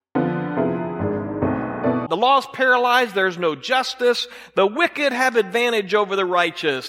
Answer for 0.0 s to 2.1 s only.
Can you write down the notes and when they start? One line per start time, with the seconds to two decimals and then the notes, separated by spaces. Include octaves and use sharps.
0.15 D3 F3 B3 F4
0.57 C3 F3 B3 E4 G#4
0.99 G#1 G#2 G#3 D4
1.42 B1 B2 A3 C4
1.84 B2 B3 E4 A4 D5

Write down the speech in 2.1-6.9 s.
The law's paralyzed. There's no justice. The wicked have advantage over the righteous.